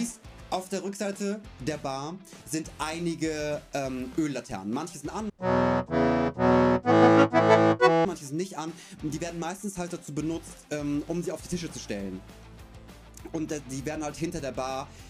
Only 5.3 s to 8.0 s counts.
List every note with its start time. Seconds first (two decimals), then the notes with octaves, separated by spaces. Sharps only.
5.41 E2 B2 F#3
5.89 E2 C#3 E3
6.37 E2 B2 F#3
6.86 A2 E3 B3
7.01 B3
7.17 C#4
7.33 A2 E3 B3 E4
7.49 E4 A4
7.81 F#4 B4
7.85 E3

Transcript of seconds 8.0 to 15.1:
manche sind nicht an. Die werden meistens halt dazu benutzt, ähm, um sie auf die Tische zu stellen. Und äh, die werden halt hinter der Bar